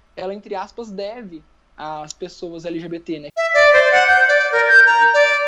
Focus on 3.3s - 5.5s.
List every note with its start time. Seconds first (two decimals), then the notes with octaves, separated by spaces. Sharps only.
3.37 E5
3.54 D5
3.73 C5
3.92 F#5
4.07 G6
4.29 D5
4.52 A#4
4.68 G6
4.86 A#5
5.14 D5